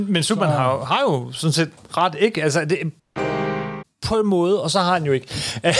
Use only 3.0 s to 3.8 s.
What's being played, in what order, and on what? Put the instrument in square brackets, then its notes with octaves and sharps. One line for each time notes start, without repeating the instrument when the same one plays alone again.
[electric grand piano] C2 D#3 G#3 G4 C5 D7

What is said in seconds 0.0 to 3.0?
men, men Superman Så- har, jo- har jo sådan set ret, ikke? Altså, det,